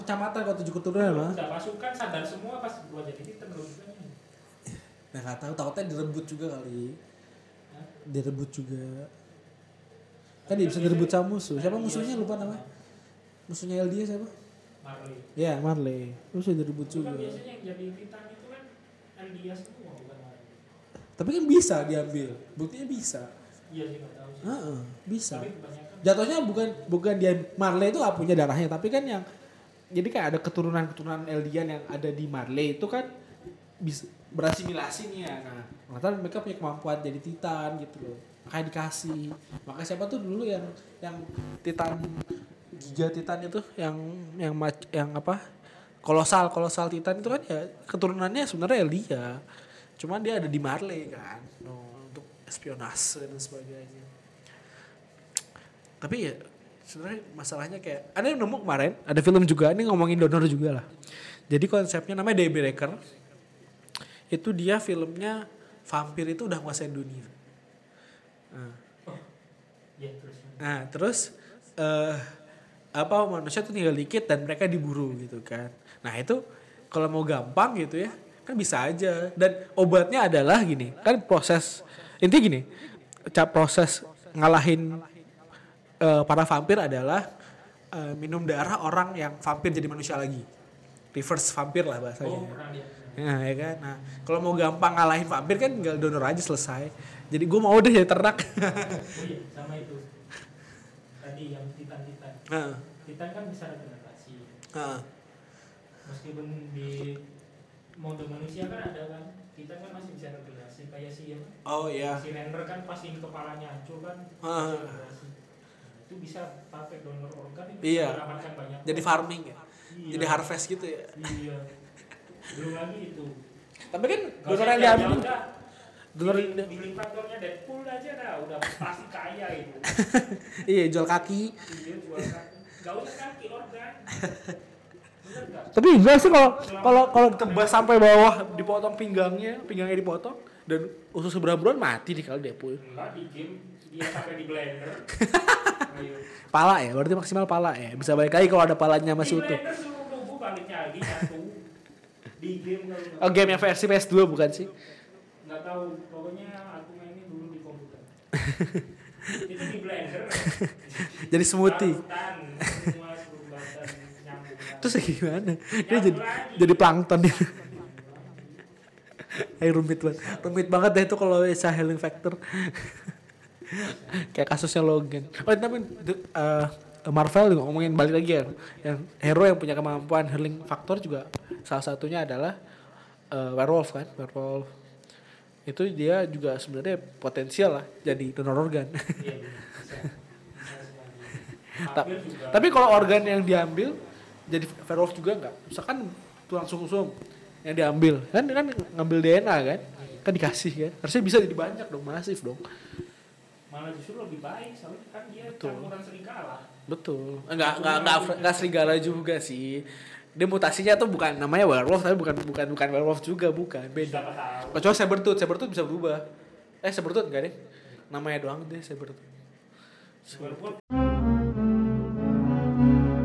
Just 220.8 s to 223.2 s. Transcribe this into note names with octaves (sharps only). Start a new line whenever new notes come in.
C#2 C3 C4
A#3
C2 C3 A3
E2 C#3 A3
B3
C#2 C#3 B3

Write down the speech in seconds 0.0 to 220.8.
kecamatan kalau tujuh keturunan mah Udah pasukan sadar semua pas gua jadi titan lu Nah nggak tahu, takutnya direbut juga kali. Hah? Direbut juga. Kan dia bisa direbut sama musuh. Siapa musuhnya lupa namanya? Musuhnya Eldia siapa? Marley Ya Marley. Terus dia direbut kan juga. biasanya yang jadi titan itu kan Eldia semua bukan Tapi kan bisa diambil. Buktinya bisa. iya sih tahu sih Heeh, bisa. tapi Jatuhnya bukan bukan dia Marley itu nggak punya darahnya, tapi kan yang jadi kayak ada keturunan-keturunan Eldian yang ada di Marley itu kan bisa berasimilasi nih ya. Nah, ternyata mereka punya kemampuan jadi Titan gitu loh. Makanya dikasih. Makanya siapa tuh dulu yang yang Titan Giga Titan itu yang yang mac- yang apa? Kolosal, kolosal Titan itu kan ya keturunannya sebenarnya Eldia. Cuman dia ada di Marley kan. No, untuk espionase dan sebagainya. Tapi ya sebenarnya masalahnya kayak ada yang nemu kemarin ada film juga ini ngomongin donor juga lah. Jadi konsepnya namanya Daybreaker itu dia filmnya vampir itu udah nguasain dunia. Nah, oh ya terus. Nah terus eh apa manusia tuh tinggal dikit dan mereka diburu gitu kan. Nah itu kalau mau gampang gitu ya kan bisa aja. Dan obatnya adalah gini kan proses intinya gini cap proses ngalahin eh, para vampir adalah eh, minum darah orang yang vampir jadi manusia lagi. Reverse vampir lah bahasanya. Oh Nah, ya kan. Nah, kalau mau gampang ngalahin vampir kan tinggal donor aja selesai. Jadi gue mau deh jadi ternak. oh iya sama itu. Tadi yang titan titan. Titan kan bisa regenerasi. Meskipun di mode manusia kan ada kan kita kan masih bisa regenerasi kayak si Oh iya. si render kan pasti kepalanya hancur kan. Nah, itu bisa pakai donor organ itu Iya. banyak Jadi farming ya. Iya. Jadi harvest gitu ya. iya belum lagi itu Tapi kan donor yang jauh-jauh diambil donor Billing- billing faktornya Deadpool aja dah udah pasti kaya itu iya jual kaki. iya jual kaki gak usah kaki organ Tapi enggak sih kalau kalau kalau ditebas sampai bawah dipotong pinggangnya, pinggangnya dipotong dan usus seberang-berang mati nih kalau Deadpool. enggak di game dia sampai di blender Pala ya, berarti maksimal pala ya. Bisa balik lagi kalau ada palanya masih di utuh. lagi satu di game Oh, game yang versi PS2 bukan sih? nggak tahu pokoknya aku mainnya dulu di komputer itu di blender Jadi smoothie. Terus gimana? Dia jadi jadi plankton dia. Eh rumit banget. Rumit banget deh itu kalau bisa healing factor. Kayak kasusnya Logan. Oh tapi uh, Marvel juga ngomongin balik lagi ya. Yang hero yang punya kemampuan healing factor juga salah satunya adalah uh, werewolf kan, werewolf. Itu dia juga sebenarnya potensial lah jadi donor organ. Iya. Ta- juga. Tapi kalau organ yang diambil jadi werewolf juga nggak? Misalkan tulang sum-sum yang diambil, kan kan ngambil DNA kan? Kan dikasih kan? Harusnya bisa jadi banyak dong, masif dong. malah justru lebih baik soalnya kan dia Betul. campuran serigala. Betul. Enggak enggak enggak enggak serigala juga sih. Dia mutasinya tuh bukan namanya werewolf tapi bukan bukan bukan werewolf juga, bukan. Beda. Siapa tahu. Kecuali sabertooth, sabertooth bisa berubah. Eh sabertooth enggak deh. Namanya doang deh sabertooth. Werewolf,